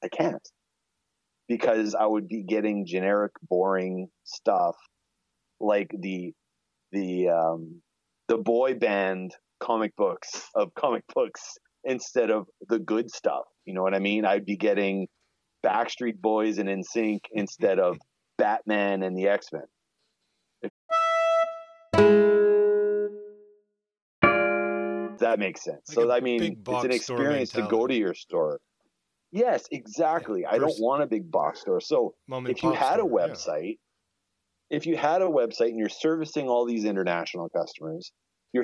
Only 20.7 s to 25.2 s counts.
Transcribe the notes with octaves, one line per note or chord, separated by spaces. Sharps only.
E5
G#3 E4
G#3 F4 D5